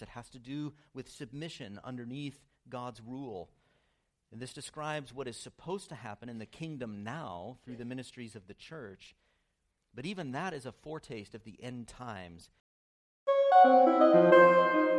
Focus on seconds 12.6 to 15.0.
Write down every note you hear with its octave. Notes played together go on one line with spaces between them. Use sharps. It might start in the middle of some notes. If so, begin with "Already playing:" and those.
C#5
F#5
C4
E4
D#5
F3
C5
D#4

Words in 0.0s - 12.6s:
It has to do with submission underneath God's rule. And this describes what is supposed to happen in the kingdom now through the ministries of the church. But even that is a foretaste of the end times.